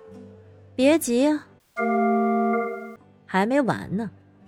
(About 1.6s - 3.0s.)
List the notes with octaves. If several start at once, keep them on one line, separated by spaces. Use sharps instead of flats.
A3 G4 A#4 F5